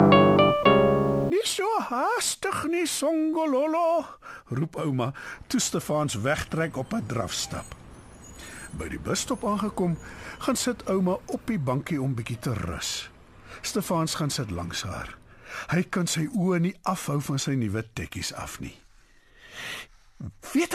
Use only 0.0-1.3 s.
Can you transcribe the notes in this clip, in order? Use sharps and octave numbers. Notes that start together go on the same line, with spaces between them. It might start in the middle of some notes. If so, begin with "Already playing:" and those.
Already playing: G1 G2 E3 G3
C#5
D5
C#2 C#3 G3 C#5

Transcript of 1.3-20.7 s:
nie so haastig nie, Songololo, roep ouma toe Stefans wegtrek op 'n drafstap. By die busstop aangekom, gaan sit ouma op die bankie om bietjie te rus. Stefans gaan sit langs haar. Hy kan sy oë nie afhou van sy nuwe tekkies af nie. "Weet